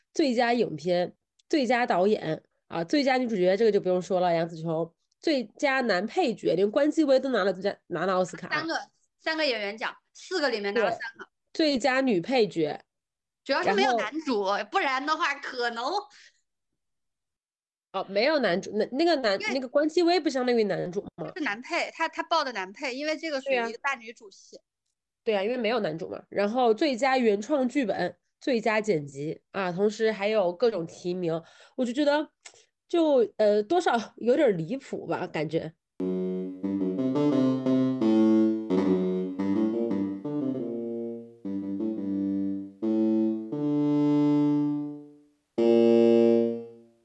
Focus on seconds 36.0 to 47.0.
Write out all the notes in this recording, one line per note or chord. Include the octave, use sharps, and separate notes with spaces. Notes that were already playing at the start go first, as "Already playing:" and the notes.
Already playing: F#2
G2
F#2
C3
D3
C3
C3
A2
F#2
G2
F#2
G2
A2
A#2
G2
D3
C3
C3
A#2
G2
G2
A2
G2
A2
D3
A#2